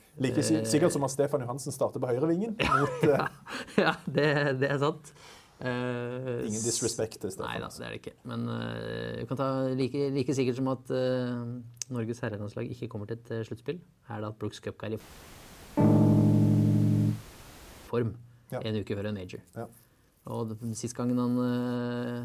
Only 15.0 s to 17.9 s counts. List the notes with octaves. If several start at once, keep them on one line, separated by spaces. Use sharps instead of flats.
A2 D#3 G#3 D4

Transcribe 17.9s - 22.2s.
form. Ja. En uke før en major. Ja. Og sist gangen han